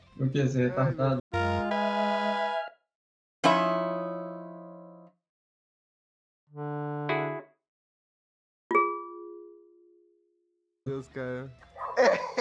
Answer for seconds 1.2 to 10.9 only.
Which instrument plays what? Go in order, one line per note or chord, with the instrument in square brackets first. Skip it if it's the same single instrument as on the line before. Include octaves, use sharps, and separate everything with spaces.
[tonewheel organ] F#2 [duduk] G#3 [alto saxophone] F4 [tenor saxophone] A#4
[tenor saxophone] B4 [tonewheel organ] E5 F6 [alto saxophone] G#5
[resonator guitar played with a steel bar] F3 C#4 D#4 E4 C#5 E5
[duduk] D3
[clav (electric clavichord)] E4 F#4 G#4
[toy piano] F4 G#4